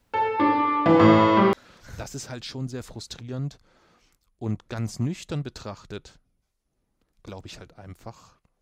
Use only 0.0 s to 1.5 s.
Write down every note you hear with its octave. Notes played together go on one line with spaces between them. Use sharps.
A4
D4
E3
A2
G3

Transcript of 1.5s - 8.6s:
das ist halt schon sehr frustrierend und ganz nüchtern betrachtet, glaube ich halt einfach